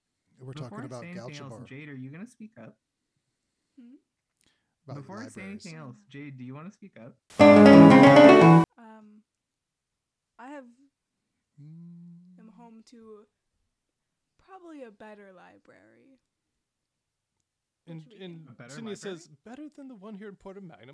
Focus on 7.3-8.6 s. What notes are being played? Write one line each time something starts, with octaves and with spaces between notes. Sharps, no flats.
G#2 D4
G#3
C#4
E3
C#3 C4
C#3 C#4
D4
A3 F#4
E3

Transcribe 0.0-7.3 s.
We're Before talking I about say anything Galchabar. Jade, are you going to speak up? about Before I say anything else, Jade, do you want to speak up?